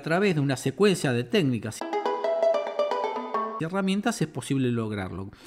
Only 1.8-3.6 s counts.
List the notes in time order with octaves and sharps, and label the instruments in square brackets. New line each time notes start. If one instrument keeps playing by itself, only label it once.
[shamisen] E4
G#4
B4
E5
E5
D5
D5
D5
B4
A4
B3
A3